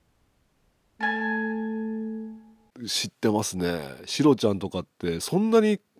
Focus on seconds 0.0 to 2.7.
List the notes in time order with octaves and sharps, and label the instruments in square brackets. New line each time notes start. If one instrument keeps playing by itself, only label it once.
[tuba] A3 [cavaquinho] G#5 A5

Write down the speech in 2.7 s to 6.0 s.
知ってますね。シロちゃんとかって、そんなに、